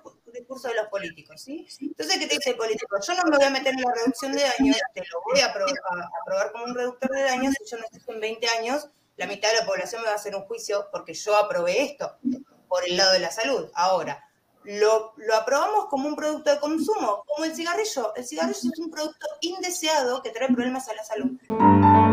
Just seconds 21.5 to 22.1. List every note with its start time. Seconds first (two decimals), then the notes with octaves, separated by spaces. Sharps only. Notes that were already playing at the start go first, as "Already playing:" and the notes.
Already playing: A3
21.59 G2 A#5
21.82 A5
21.94 A3